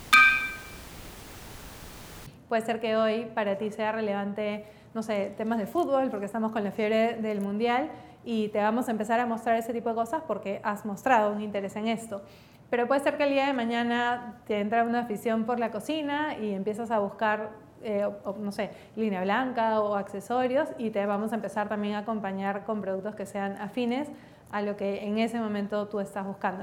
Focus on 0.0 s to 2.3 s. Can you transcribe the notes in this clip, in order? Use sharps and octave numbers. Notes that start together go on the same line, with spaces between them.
D#6 G6 D7 D#7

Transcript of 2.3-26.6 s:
Puede ser que hoy para ti sea relevante, no sé, temas de fútbol, porque estamos con la fiebre del mundial y te vamos a empezar a mostrar ese tipo de cosas porque has mostrado un interés en esto. Pero puede ser que el día de mañana te entra una afición por la cocina y empiezas a buscar, eh, no sé, línea blanca o accesorios y te vamos a empezar también a acompañar con productos que sean afines a lo que en ese momento tú estás buscando.